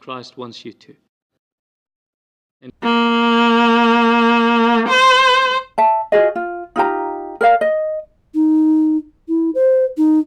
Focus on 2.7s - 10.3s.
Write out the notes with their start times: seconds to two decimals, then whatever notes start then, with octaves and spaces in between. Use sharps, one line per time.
2.84 A#3
4.89 C5
5.78 E5 A5
6.12 F4 F#4 G#4 D#5
6.36 F4
6.76 D#4 F4 G4 A#5
7.41 A#4 D5 F5
7.61 D#5
8.35 D#4
9.28 E4
9.55 C5
9.97 D#4